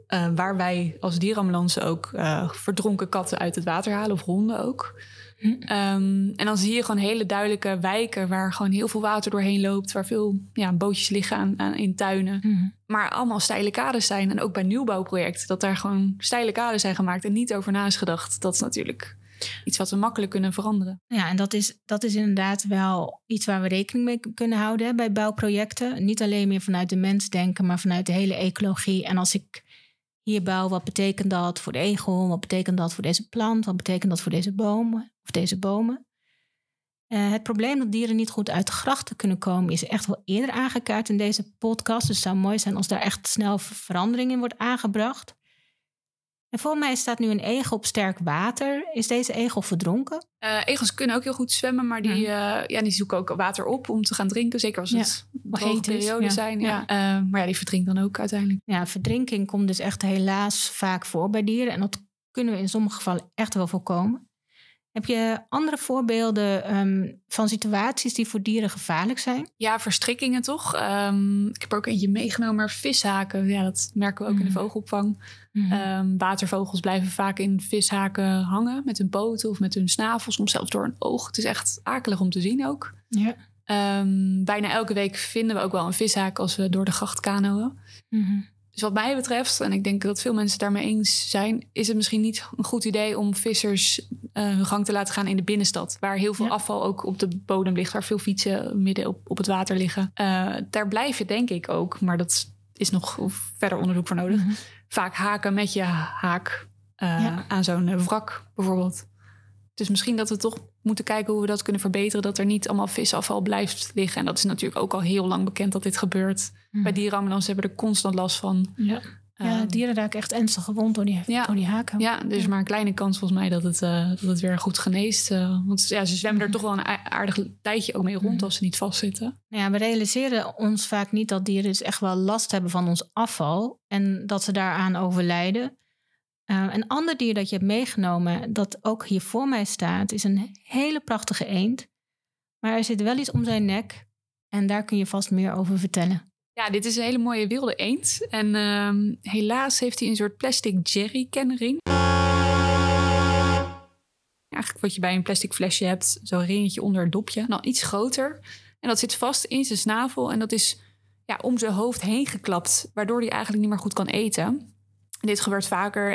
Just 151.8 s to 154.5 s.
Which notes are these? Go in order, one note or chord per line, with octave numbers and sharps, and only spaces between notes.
F2 C#4